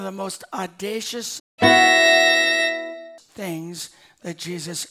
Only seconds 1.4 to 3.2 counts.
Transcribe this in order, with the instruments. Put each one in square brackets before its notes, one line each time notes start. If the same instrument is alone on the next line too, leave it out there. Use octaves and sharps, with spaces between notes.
[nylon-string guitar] B3 E4 F#4 [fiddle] E5 [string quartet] A#6